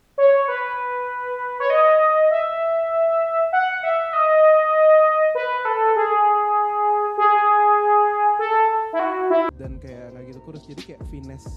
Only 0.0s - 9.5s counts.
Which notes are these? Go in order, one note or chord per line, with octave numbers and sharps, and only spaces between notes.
C#5
B4
C#5
D#5
E5
F#5
E5
D#5
B4
A4
G#4
G#4
A4
E4
F#4
E4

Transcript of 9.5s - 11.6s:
dan kayak gak gitu kurus jadi kayak finesse